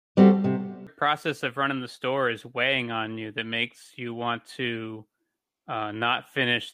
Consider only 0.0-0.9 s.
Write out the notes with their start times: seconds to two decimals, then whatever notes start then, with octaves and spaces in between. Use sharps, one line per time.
0.17 G3 C4 F#4 A4
0.44 C3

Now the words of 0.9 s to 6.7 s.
process of running the store is weighing on you that makes you want to uh, not finish